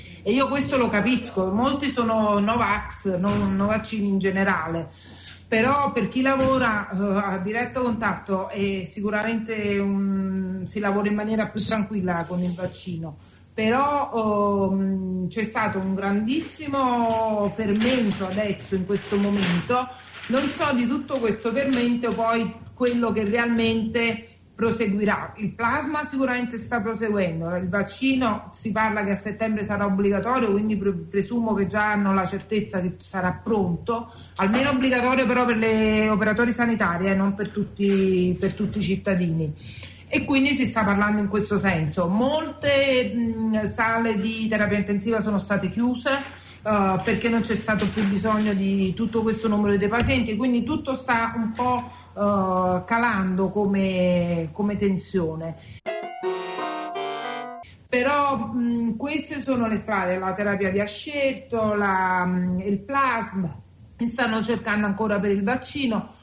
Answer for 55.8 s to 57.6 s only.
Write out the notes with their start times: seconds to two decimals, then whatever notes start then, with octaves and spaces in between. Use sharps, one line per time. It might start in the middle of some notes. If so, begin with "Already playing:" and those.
55.86 F4 G#4 E5 F5
56.03 F5 F#5
56.23 F3 F#3 A3 F#4 A#5
56.58 D#4 C5 F5
56.95 D3 A#3 G4 G5
57.23 B3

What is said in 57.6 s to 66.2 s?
Però mh, queste sono le strade, la terapia di ascerto, la, mh, il plasma, stanno cercando ancora per il vaccino.